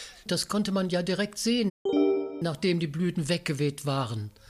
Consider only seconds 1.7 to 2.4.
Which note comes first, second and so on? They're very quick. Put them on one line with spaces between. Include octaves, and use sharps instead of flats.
G4 A#4 D4 E5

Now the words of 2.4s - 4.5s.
nachdem die Blüten weggeweht waren.